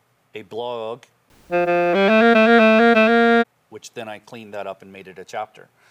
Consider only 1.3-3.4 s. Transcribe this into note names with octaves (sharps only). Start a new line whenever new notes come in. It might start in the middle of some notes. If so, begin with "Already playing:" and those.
F3
F3
G3
A3
A#3
A3
A#3
A3
A#3
A3
A#3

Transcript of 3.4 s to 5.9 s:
which then I cleaned that up and made it a chapter.